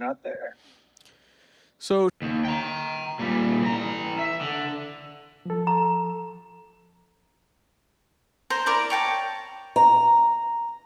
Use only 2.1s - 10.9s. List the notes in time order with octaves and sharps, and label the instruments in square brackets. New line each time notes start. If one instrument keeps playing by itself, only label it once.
[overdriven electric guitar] D#2
G5 A#5
A#2 G3
E3 A#5
E5
D3
[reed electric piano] F3 A4
[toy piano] A#5
[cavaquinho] C5 A#5
E4 A#4 D5 D6
C#5 G5 A5 A#5
[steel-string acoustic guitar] A#5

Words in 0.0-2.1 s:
not there. So